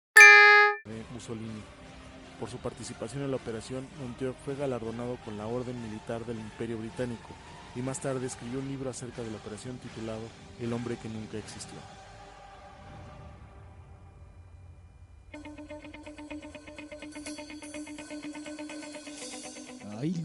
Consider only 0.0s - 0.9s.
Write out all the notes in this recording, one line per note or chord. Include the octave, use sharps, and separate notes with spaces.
G#4 A6 D7